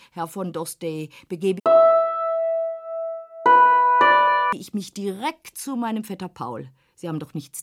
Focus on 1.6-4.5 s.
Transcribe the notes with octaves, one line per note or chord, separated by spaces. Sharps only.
E5
B4
D5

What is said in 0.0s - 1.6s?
Herr von Dostey, begebe